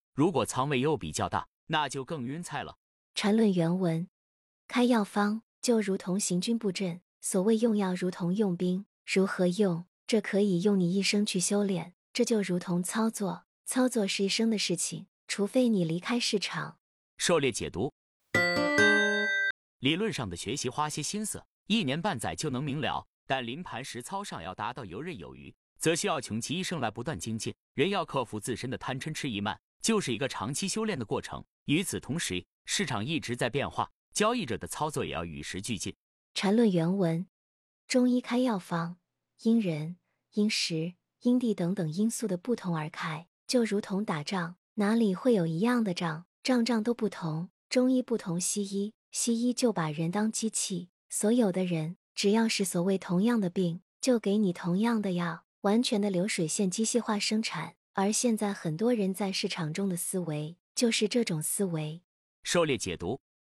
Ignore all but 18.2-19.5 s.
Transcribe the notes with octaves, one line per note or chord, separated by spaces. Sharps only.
F3 B6
D4
G#3 G6